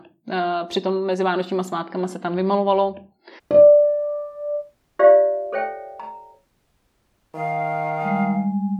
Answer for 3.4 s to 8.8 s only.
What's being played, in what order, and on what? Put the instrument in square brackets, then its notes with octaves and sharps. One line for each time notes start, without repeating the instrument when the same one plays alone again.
[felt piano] D5
[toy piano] F4 G4 C5 D5 E5 F5
A4 C5 C#5 E5 G5
A#5
[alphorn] D#3 [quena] F5
[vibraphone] G3 G#3 G#5